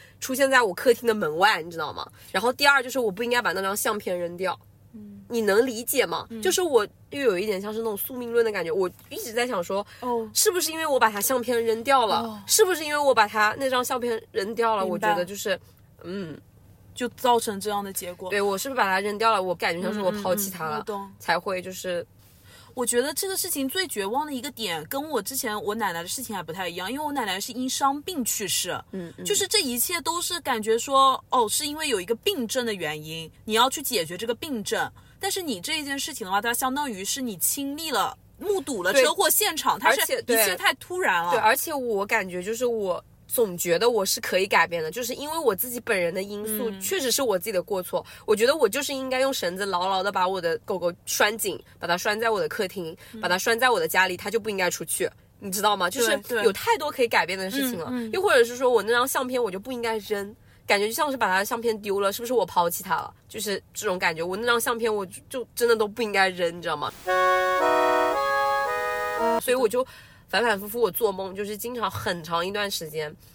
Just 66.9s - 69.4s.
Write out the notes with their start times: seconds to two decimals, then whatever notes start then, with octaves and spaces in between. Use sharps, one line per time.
67.07 F#4 C#5 F#5
67.59 D#4 F#4 B4 E5
68.11 G#4 C#5 G#5
68.65 G#4 B4 D#5
69.17 A#3 E4 A#4